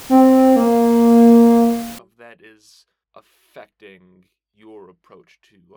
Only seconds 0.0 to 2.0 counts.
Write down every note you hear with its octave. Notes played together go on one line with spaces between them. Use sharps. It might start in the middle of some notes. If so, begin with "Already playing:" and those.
C4
A#3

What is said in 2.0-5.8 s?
of, of that is affecting your approach to